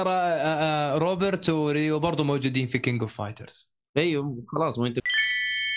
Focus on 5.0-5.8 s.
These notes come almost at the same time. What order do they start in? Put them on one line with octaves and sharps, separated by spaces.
B6 G7 A6 C#7